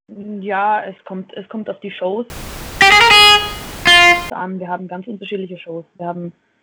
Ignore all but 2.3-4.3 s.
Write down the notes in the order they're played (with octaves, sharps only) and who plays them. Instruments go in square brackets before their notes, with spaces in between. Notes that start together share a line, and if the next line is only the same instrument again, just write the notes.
[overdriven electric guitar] G4
G#4
A#4
G#4
F4